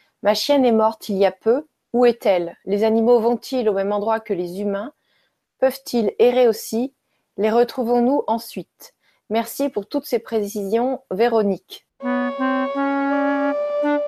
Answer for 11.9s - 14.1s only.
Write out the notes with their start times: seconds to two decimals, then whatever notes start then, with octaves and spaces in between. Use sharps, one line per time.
12.03 B3 C#5
12.38 C4
12.75 C#4
13.11 D5
13.83 D4